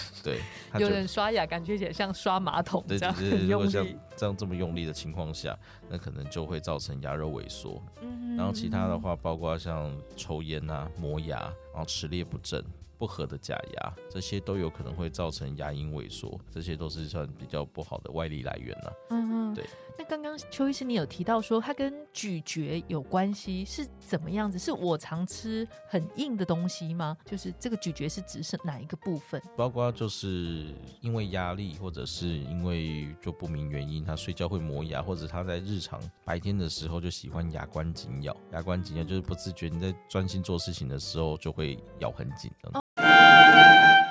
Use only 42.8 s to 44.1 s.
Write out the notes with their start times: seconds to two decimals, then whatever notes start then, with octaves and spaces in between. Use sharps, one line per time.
43.01 F5 G5
43.56 G5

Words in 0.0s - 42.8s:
对，有人刷牙感觉也像刷马桶这样很用力，这样这么用力的情况下，那可能就会造成牙肉萎缩。嗯，然后其他的话，包括像抽烟啊、磨牙，然后齿列不正。不合的假牙，这些都有可能会造成牙龈萎缩，这些都是算比较不好的外力来源了。嗯嗯，对。那刚刚邱医师你有提到说它跟咀嚼有关系，是怎么样子？是我常吃很硬的东西吗？就是这个咀嚼是指是哪一个部分？包括就是因为压力，或者是因为就不明原因，他睡觉会磨牙，或者他在日常白天的时候就喜欢牙关紧咬，牙关紧咬就是不自觉你在专心做事情的时候就会咬很紧的。